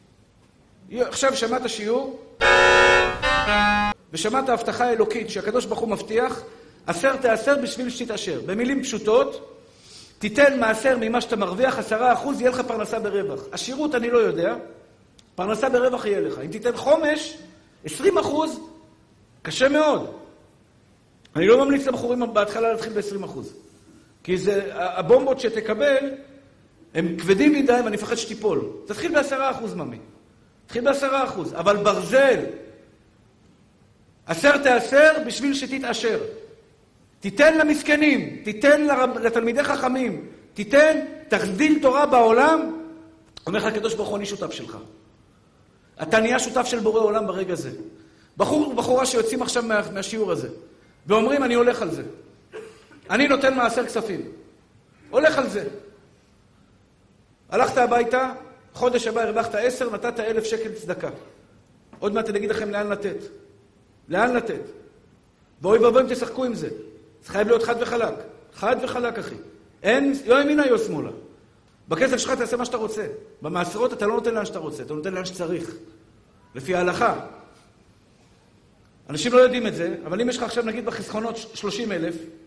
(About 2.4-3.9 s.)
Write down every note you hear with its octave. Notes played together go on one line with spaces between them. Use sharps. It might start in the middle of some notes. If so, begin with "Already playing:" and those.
B2 C#4 F#4 A4 A#4
C4 D4
G#3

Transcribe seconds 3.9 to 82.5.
ושמעת הבטחה אלוקית שהקדוש ברוך הוא מבטיח, עשר תעשר בשביל שתתעשר. במילים פשוטות, תיתן מעשר ממה שאתה מרוויח, עשרה אחוז, יהיה לך פרנסה ברווח. עשירות אני לא יודע, פרנסה ברווח יהיה לך. אם תיתן חומש, עשרים אחוז, קשה מאוד. אני לא ממליץ לבחורים בהתחלה להתחיל ב-20 אחוז. כי זה, הבומבות שתקבל, הם כבדים מדי ואני מפחד שתיפול. תתחיל בעשרה אחוז, ממי. תתחיל בעשרה אחוז. אבל ברזל, עשר תעשר בשביל שתתעשר. תיתן למסכנים, תיתן לתלמידי חכמים, תיתן, תחדיל תורה בעולם, אומר לך הקדוש ברוך הוא, אני שותף שלך. אתה נהיה שותף של בורא עולם ברגע זה. בחור ובחורה שיוצאים עכשיו מה, מהשיעור הזה, ואומרים, אני הולך על זה. אני נותן מעשר כספים. הולך על זה. הלכת הביתה, חודש הבא הרווחת עשר, נתת אלף שקל צדקה. עוד מעט אני אגיד לכם לאן לתת. לאן לתת? ואוי ואבוי אם תשחקו עם זה. זה חייב להיות חד וחלק. חד וחלק, אחי. אין, לא ימינה, לא שמאלה. בכסף שלך תעשה מה שאתה רוצה. במעשרות אתה לא נותן לאן שאתה רוצה, אתה נותן לאן שצריך. לפי ההלכה. אנשים לא יודעים את זה, אבל אם יש לך עכשיו נגיד בחסכונות 30 אלף,